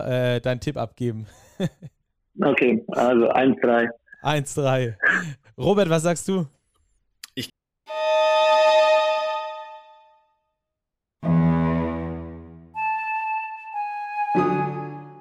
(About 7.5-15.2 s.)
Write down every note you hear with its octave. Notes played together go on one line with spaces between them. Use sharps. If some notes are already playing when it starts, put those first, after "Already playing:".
D#5 A5
E2
A5
G#5
D3 F#3 D#6